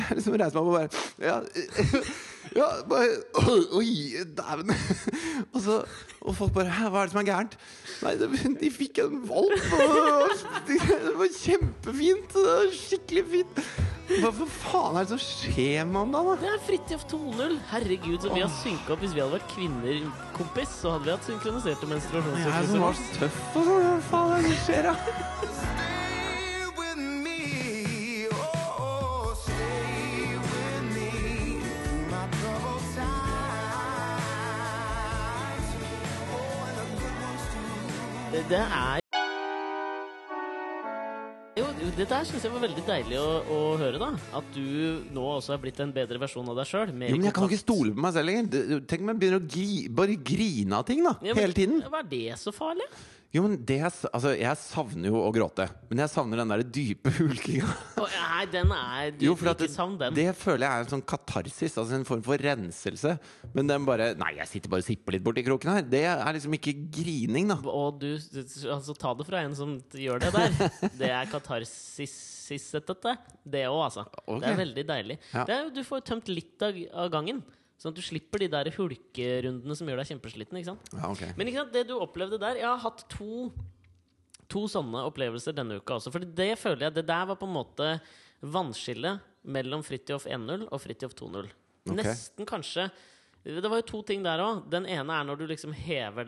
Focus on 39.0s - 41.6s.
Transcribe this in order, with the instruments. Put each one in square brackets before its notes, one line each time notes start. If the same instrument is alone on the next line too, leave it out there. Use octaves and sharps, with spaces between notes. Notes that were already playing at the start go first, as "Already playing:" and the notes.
[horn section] D#4 G4 B4 [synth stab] F#5 G#5 F#6
[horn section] D4 D#4 F#4
A3 C#4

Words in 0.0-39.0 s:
jeg liksom reiser meg opp og bare Ja, ja bare Oi, dæven. Og, så, og folk bare Hæ, hva er det som er gærent? Nei, de fikk en valp, og det var kjempefint. Det var skikkelig fint. Hva for faen er det som skjer med ham da? da? Det er Fridtjof 2.0. Herregud, så vi har synka opp. Hvis vi hadde vært kvinner, kompis, så hadde vi hatt synkroniserte Jeg som var så tøff og sånn. Hva faen er det som skjer, da? Det, er